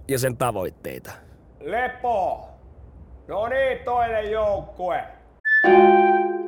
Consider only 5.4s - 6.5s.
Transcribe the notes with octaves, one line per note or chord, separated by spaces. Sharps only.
A6
G#3 F4 F#4 G5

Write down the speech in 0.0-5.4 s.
ja sen tavoitteita. Lepo! No niin, toinen joukkue.